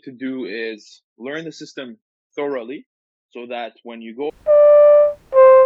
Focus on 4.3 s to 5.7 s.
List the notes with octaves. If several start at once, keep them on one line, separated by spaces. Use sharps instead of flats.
D5
C5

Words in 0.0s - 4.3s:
to do is learn the system thoroughly so that when you go